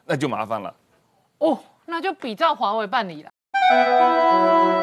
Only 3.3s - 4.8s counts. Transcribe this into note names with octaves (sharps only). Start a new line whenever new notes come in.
G5
F#5
B3 E5
B3
E4
E4
F#3
E4
F#3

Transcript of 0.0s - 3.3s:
那就麻烦了，哦，那就比照华为办理了。